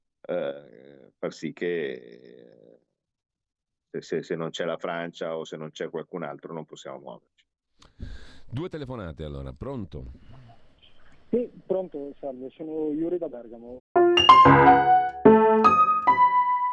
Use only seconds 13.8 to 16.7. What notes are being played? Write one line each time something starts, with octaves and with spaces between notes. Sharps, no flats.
F4
F7
C6
C#2
F#5
A3
D#6
B5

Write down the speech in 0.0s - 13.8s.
eh, far sì che eh, se, se, non c'è la Francia o se non c'è qualcun altro non possiamo muoverci. Due telefonate allora, pronto? Sì, pronto, salve, sono Iuri da Bergamo.